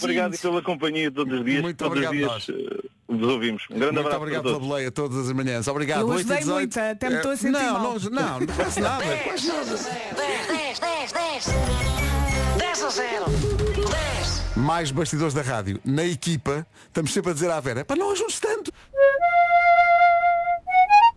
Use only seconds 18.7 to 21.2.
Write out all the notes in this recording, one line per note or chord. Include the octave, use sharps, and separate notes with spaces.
C#5
F5
F#5
G#5
A#5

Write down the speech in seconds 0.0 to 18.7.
obrigado pela companhia todos os dias. Muito todos obrigado os dias eh, vos ouvimos. Um grande Muito abraço obrigado pela boleia todas as manhãs. Obrigado. Eu 8 e ajudei 18. muito, até me estou a sentir não, mal. não, não, não faz nada. 10, 10, 10, 10. 10 a 0. 10. Mais bastidores da rádio. Na equipa, estamos sempre a dizer à Vera, para não ajudes tanto.